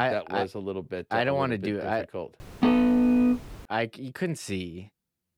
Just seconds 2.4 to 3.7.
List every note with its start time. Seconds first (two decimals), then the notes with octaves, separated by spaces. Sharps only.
2.63 B3 A4 B4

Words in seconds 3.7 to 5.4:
I, I you couldn't see.